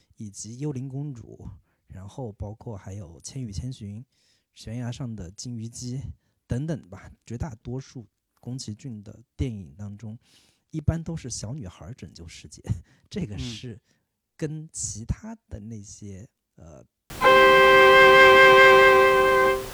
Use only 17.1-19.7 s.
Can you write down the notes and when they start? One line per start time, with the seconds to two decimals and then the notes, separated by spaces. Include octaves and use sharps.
17.23 G4 C5